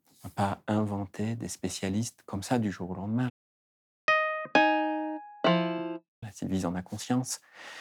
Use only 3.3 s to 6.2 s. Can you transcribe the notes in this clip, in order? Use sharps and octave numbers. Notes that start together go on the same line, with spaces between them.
D#5
D#4 G#5
F3 E4